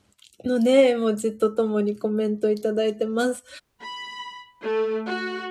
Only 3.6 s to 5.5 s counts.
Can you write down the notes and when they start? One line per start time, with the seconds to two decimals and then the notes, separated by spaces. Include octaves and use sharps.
3.81 B5
4.62 A3
5.07 F#4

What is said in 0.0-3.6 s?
のね、文字とともにコメントいただいてます。